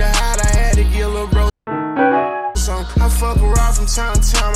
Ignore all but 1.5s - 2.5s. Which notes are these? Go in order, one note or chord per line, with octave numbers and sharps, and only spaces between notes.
D#3 A3
C#4 B4 G5
F#4 D5 E5 G#5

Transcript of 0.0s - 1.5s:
hide, I had to get a little bro